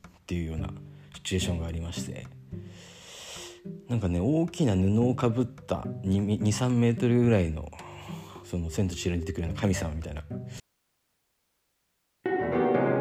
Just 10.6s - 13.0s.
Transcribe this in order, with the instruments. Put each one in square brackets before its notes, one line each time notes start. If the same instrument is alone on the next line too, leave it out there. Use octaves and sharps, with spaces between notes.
[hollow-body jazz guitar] F#4
B1 E2 A3
D#3 A#3 B3 E4 F#4 G4
C3 F3 F#3 G#3 A#3 C#4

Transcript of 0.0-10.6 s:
ていうようなシチュエーションがありまして なんかね大きな布をかぶった23メートルぐらいの その「千と千尋」に出てくるような神様みたいな